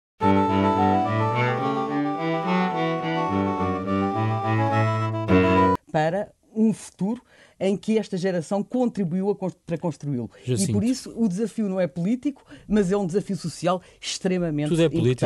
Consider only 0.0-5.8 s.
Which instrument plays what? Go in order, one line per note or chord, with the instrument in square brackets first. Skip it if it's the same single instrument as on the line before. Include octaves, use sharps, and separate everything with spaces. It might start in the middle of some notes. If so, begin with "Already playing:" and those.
[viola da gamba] G2 [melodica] A4
[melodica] A4
[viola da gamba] G2 [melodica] E4
[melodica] A4
[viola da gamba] G2 [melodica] B3
[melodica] E4
[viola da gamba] A2 [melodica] D5
[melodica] A4
[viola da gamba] B2 [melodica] A3
[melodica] G4
[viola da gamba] C#3 [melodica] A3
[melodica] G4
[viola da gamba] D3 [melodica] G4
[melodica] G4
[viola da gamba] E3 [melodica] E4
[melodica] G4
[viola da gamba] F#3 [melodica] A4
[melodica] B3
[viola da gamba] E3 [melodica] F#4
[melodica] B3
[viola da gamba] E3 [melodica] D4
[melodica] F#4
[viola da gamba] G2 [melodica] A4
[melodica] F#4
[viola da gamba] F#2 [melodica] D5
[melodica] D5
[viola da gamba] G2 [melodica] D5
[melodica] G4
[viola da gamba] A2 [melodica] E4
[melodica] G4
[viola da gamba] A2 [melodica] E4
[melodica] C#4
[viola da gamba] A2 [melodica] E5
[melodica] E4
E4
E4
[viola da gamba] F#2 [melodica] E4
[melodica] E4
B4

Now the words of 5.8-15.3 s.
para um futuro em que esta geração contribuiu para construí-lo. E por isso o desafio não é político, mas é um desafio social extremamente Tudo é político.